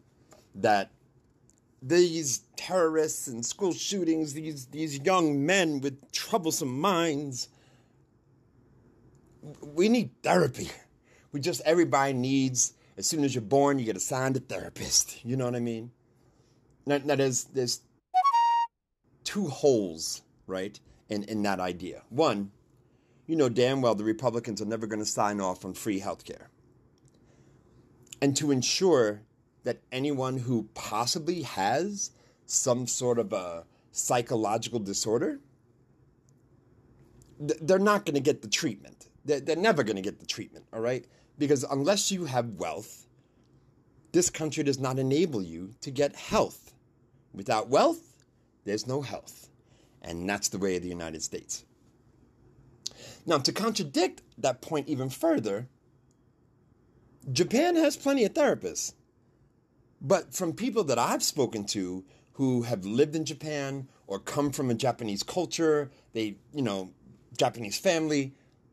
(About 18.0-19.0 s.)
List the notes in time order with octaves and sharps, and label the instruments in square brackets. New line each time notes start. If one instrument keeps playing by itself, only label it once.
[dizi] F#5
C#6
A#5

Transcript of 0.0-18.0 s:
that these terrorists and school shootings, these, these young men with troublesome minds, we need therapy. We just everybody needs. As soon as you're born, you get assigned a therapist. You know what I mean? Now, now there's there's